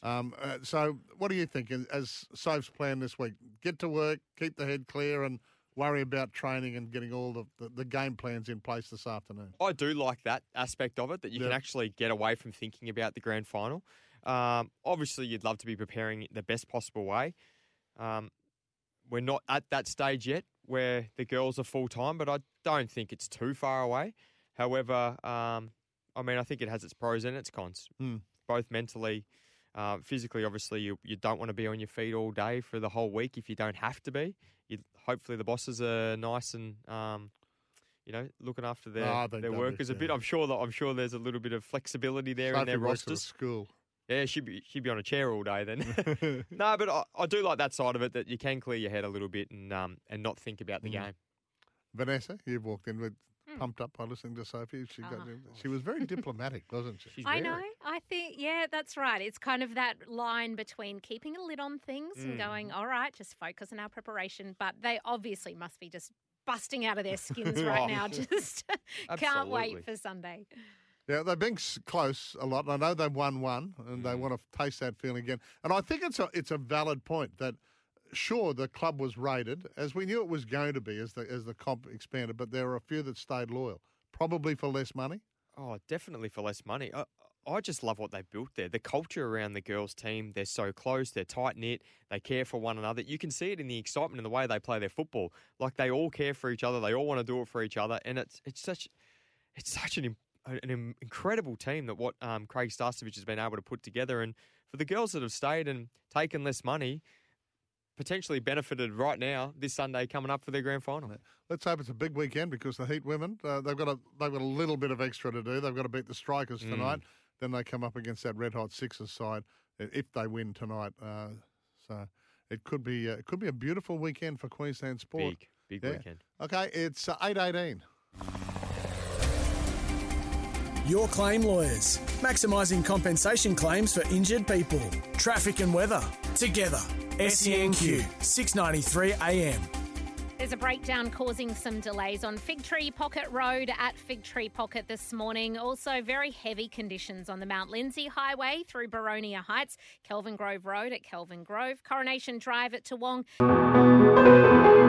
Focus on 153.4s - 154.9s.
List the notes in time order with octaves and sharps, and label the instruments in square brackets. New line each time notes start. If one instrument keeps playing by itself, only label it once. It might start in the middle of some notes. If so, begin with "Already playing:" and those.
Already playing: [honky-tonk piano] B2 B3
E2
B3
G#3
C5
B2 B4
A4
E2
G#4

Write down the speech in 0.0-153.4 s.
Um, uh, so what do you think as- as Soph's plan this week? Get to work, keep the head clear, and worry about training and getting all the, the, the game plans in place this afternoon. I do like that aspect of it that you can actually get away from thinking about the grand final. Um, obviously, you'd love to be preparing the best possible way. Um, we're not at that stage yet where the girls are full time, but I don't think it's too far away. However, um, I mean, I think it has its pros and its cons, Hmm. both mentally. Uh, physically, obviously, you, you don't want to be on your feet all day for the whole week if you don't have to be. You, hopefully, the bosses are nice and um, you know, looking after their, I their they'll be- workers a bit. I'm sure that I'm sure there's a little bit of flexibility there in their rosters. school. Yeah, she'd be she'd be on a chair all day then. no, but I, I do like that side of it that you can clear your head a little bit and um and not think about the Mm. game. Vanessa, you've walked in with. Pumped up by listening to Sophie. She got, Oh. she was very diplomatic, wasn't she? I know. I think, yeah, that's right. It's kind of that line between keeping a lid on things and Mm. going, all right, just focus on our preparation. But they obviously must be just busting out of their skins right Oh. now. Just can't wait for Sunday. Yeah, they've been close a lot. I know they've won one, and Mm. they want to taste that feeling again. And I think it's a it's a valid point that sure the club was raided, as we knew it was going to be as the as the comp expanded, but there were a few that stayed loyal, probably for less money. Oh, definitely for less money. I, I just love what they built there. The culture around the girls' team, they're so close, they're tight knit, they care for one another. You can see it in the excitement and the way they play their football. Like they all care for each other, they all want to do it for each other, and it's it's such it's such an an incredible team that what um, Craig Starcevich has been able to put together. And for the girls that have stayed and taken less money, potentially benefited right now this Sunday coming up for their grand final. Let's hope it's a big weekend because the Heat women uh, they've got a they've got a little bit of extra to do. They've got to beat the Strikers Mm. tonight. Then they come up against that red hot Sixers side if they win tonight. Uh, so it could be uh, it could be a beautiful weekend for Queensland sport. Big, big Yeah. weekend. Okay, it's uh, eight eighteen. Your claim lawyers, maximising compensation claims for injured people. Traffic and weather together. SENQ 693 AM. There's a breakdown causing some delays on Fig Tree Pocket Road at Fig Tree Pocket this morning. Also, very heavy conditions on the Mount Lindesay Highway through Boronia Heights, Kelvin Grove Road at Kelvin Grove, Coronation Drive at Toowong,